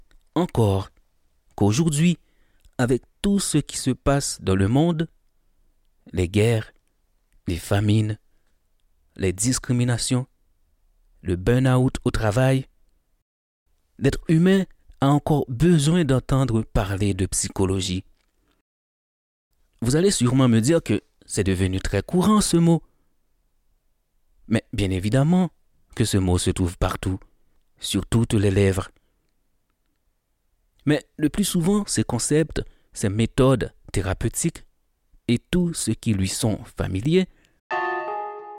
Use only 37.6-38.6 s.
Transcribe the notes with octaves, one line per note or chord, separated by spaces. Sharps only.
F4 F#4 D#5 A5
G#4